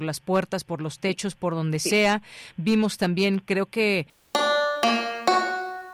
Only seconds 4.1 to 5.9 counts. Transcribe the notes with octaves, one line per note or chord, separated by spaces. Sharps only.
D4
A#3
F#4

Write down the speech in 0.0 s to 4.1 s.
las puertas, por los techos, por donde sea. Vimos también, creo que